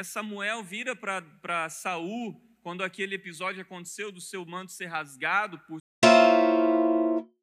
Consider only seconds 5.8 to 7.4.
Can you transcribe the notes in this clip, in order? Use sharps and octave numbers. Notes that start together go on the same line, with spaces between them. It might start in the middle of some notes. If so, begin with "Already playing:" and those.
A#3 E4 F4 C5 C#5 E5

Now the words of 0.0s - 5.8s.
Samuel vira para Saul, quando aquele episódio aconteceu do seu manto ser rasgado por